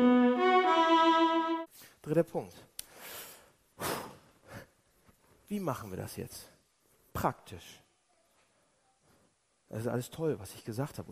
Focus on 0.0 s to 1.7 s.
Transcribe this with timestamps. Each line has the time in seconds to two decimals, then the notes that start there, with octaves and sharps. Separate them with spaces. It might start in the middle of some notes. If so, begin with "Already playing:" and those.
Already playing: B3
0.39 F#4
0.67 E4